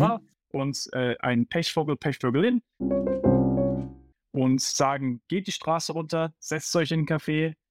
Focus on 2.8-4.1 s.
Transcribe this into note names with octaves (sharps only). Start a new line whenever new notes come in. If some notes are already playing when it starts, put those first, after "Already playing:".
Already playing: C2 C3 G3 C#4 F4
C#5
C5
C2 C3 G3 C#4 F4 C5
C#5